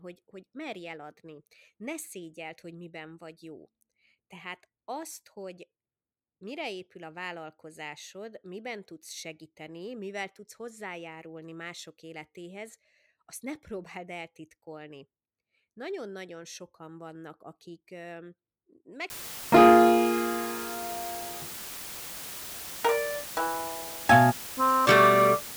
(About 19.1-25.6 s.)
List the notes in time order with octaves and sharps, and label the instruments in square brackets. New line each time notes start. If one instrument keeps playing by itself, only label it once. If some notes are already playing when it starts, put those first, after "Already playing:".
[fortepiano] A#3 F4 G#4
[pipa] A#4 D5
E3
[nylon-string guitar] B2 F5 A5 [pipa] C#5 E5 G#5
[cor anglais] C4
[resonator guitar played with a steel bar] B2 G3 A3 [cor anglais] D5